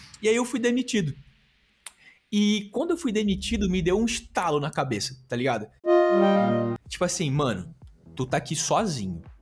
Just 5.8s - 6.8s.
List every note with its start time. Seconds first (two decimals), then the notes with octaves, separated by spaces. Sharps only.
5.86 F4 D#5
6.12 G3
6.21 G5
6.35 A#2 F5
6.48 D#5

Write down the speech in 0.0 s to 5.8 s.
E aí eu fui demitido. E quando eu fui demitido, me deu um estalo na cabeça, tá ligado?